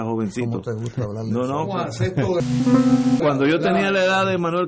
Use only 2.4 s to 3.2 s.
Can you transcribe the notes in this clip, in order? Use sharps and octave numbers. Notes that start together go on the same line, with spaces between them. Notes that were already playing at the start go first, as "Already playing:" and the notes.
Already playing: C2 C3 D#3 B3
C4
B3
C4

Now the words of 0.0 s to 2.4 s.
jovencito. te gusta hablar de no, no,